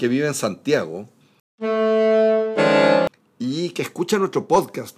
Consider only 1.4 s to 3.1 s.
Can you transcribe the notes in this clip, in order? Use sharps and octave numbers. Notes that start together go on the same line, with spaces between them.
A3
D#3 F3 G#3 C#4 D4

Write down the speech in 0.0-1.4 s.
que vive en Santiago